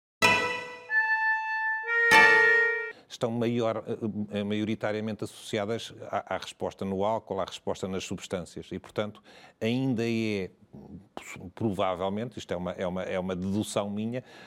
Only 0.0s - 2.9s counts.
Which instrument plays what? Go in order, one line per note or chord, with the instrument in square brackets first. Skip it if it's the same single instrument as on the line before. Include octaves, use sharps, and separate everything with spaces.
[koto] B4 E5
[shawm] A5
A#4
[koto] A4 D5 A5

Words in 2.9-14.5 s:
estão maior, eh, eh, maioritariamente associadas à, à, resposta no álcool, à resposta nas substâncias. E, portanto, ainda é, provavelmente, isto é uma, é uma, é uma dedução minha,